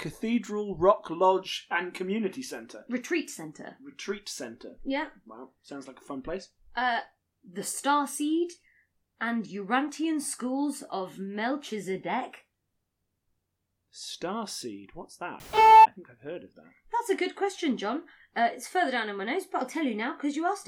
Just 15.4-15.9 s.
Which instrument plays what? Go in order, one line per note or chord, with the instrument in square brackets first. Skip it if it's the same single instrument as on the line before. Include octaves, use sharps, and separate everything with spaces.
[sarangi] A4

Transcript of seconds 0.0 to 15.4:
Cathedral, Rock Lodge, and Community Centre. Retreat Centre. Retreat Centre. Yeah. Wow, sounds like a fun place. uh, the Starseed and Urantian schools of Melchizedek? Starseed, what's that?